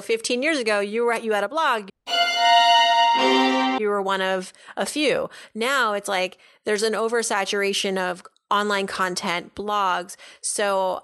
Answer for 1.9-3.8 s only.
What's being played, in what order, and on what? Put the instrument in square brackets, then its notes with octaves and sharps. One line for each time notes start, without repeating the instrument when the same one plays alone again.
[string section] F5 F#6
[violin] A#5
[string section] C4 G4